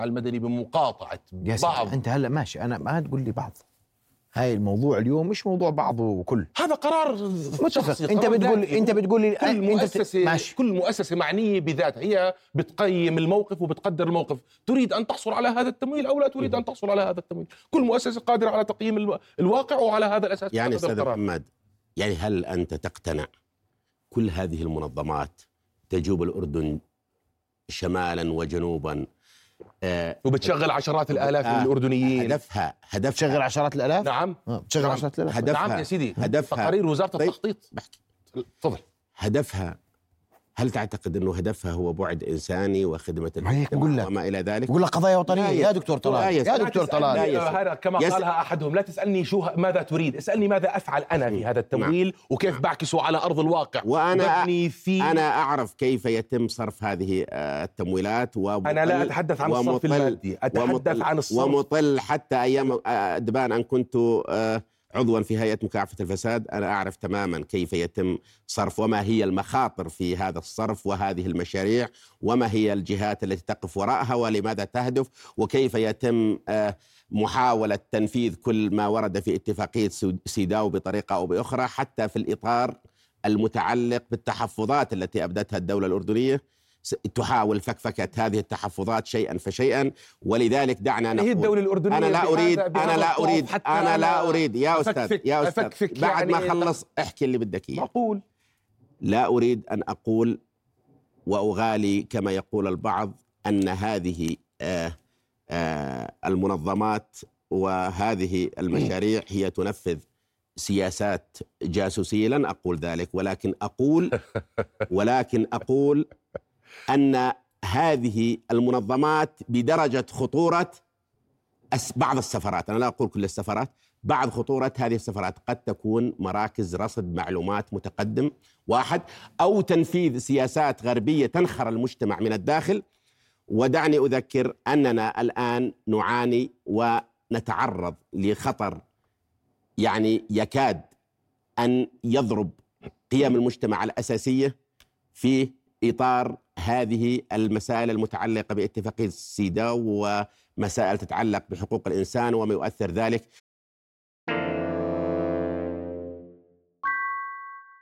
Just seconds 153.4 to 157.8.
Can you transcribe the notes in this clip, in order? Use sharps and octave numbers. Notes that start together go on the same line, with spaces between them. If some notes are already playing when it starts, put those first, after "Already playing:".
F2 D3 E3 A#3
C#6 G6 B6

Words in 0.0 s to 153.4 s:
المدني بمقاطعة يا بعض. أنت هلا ماشي. أنا ما تقول لي بعض. هاي الموضوع اليوم مش موضوع بعض وكل هذا قرار شخصي، متفق أنت قرار بتقول. أنت بتقول لي كل أنت مؤسسة ماشي. كل مؤسسة معنية بذاتها. هي بتقيم الموقف وبتقدر الموقف. تريد أن تحصل على هذا التمويل أو لا تريد أن تحصل على هذا التمويل؟ كل مؤسسة قادرة على تقييم الو- الواقع وعلى هذا الأساس يعني أستاذ. محمد يعني هل أنت تقتنع كل هذه المنظمات تجوب الأردن شمالا وجنوبا آه وبتشغل عشرات الآلاف من آه، الأردنيين. هدفها هدفها تشغل عشرات الآلاف؟ نعم. آه، تشغل نعم. عشرات الآلاف. هدفها نعم يا سيدي. هدفها. تقارير وزارة طيب. التخطيط. بحكي تفضل. هدفها. هل تعتقد أنه هدفها هو بعد إنساني وخدمة لك. وما إلى ذلك؟ بقول لك قضايا وطنية يا دكتور لا طلال يا. دكتور لا طلال يا تسألني سيدي. هذا كما يس- قالها أحدهم لا تسألني شو ماذا تريد اسألني ماذا أفعل أنا في هذا التمويل وكيف بعكسه على أرض الواقع ببني في أنا أعرف كيف يتم صرف هذه آه، التمويلات ومطل أنا لا أتحدث عن الصرف المادي أتحدث ومطل- عن الصرف ومطل حتى أيام آه، دبان أن كنت آه، عضوا في هيئة مكافحة الفساد أنا أعرف تماما كيف يتم صرف وما هي المخاطر في هذا الصرف وهذه المشاريع وما هي الجهات التي تقف وراءها ولماذا تهدف وكيف يتم آه، محاولة تنفيذ كل ما ورد في اتفاقية سيداو بطريقة أو بأخرى حتى في الإطار المتعلق بالتحفظات التي أبدتها الدولة الأردنية. تحاول فكفكة هذه التحفظات شيئا فشيئا. ولذلك دعنا هي نقول الدولة الأردنية أنا لا بهذا أنا لا حتى أنا لا اريد يا أستاذ أفكفك- يا أستاذ أفكفك بعد ما يعني خلص احكي اللي بدك إياه. معقول لا أريد أن أقول وأغالي كما يقول البعض أن هذه آه آه المنظمات وهذه المشاريع هي تنفذ سياسات جاسوسيه لن أقول ذلك ولكن أقول ولكن أقول أن هذه المنظمات بدرجة خطورة بعض السفارات أنا لا أقول كل السفارات بعض خطورة هذه السفارات قد تكون مراكز رصد معلومات متقدم واحد أو تنفيذ سياسات غربية تنخر المجتمع من الداخل. ودعني أذكر أننا الآن نعاني ونتعرض لخطر يعني يكاد أن يضرب قيم المجتمع الأساسية في إطار هذه المسائل المتعلقة باتفاقيه سيداو ومسائل تتعلق بحقوق الإنسان وما يؤثر ذلك.